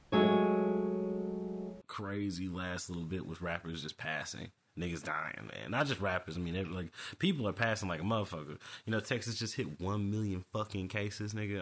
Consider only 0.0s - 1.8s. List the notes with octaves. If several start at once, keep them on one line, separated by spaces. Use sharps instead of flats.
F#3 G#3 A3 C#5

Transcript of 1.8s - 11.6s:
crazy last little bit with rappers just passing niggas dying, man. Not just rappers. I mean, like people are passing like a motherfucker. You know, Texas just hit one million fucking cases, nigga.